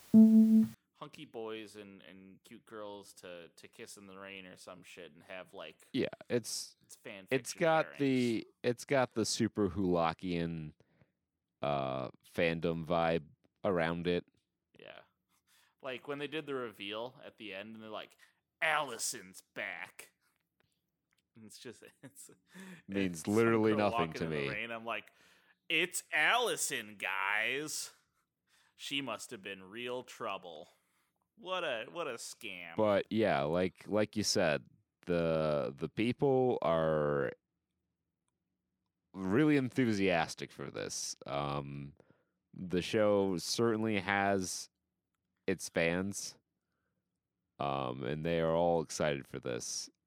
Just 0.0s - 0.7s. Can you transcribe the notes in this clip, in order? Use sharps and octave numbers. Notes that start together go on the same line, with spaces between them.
A3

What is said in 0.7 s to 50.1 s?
hunky boys and and cute girls to to kiss in the rain or some shit and have like yeah, it's it's fan. it's got the it's got the super Hulakian uh fandom vibe around it. Like when they did the reveal at the end and they're like, Allison's back. And it's just it's Means it's literally nothing to me. rain. I'm like, it's Allison, guys. She must have been real trouble. What a what a scam. But yeah, like like you said, the the people are really enthusiastic for this. Um the show certainly has its fans. Um and they are all excited for this.